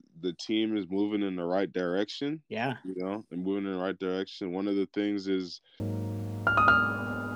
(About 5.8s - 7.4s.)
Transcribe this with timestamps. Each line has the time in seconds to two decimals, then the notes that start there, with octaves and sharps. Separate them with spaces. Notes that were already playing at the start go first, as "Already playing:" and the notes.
Already playing: G#2 F#3 A#3
6.47 F6
6.57 D#6
6.68 F6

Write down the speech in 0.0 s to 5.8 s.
the team is moving in the right direction. Yeah, you know, and moving in the right direction. One of the things is